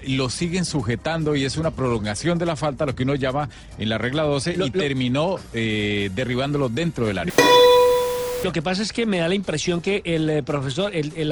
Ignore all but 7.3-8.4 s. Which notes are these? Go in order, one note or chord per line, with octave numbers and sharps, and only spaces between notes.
B4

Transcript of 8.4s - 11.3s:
Lo que pasa es que me da la impresión que el eh, profesor, el, el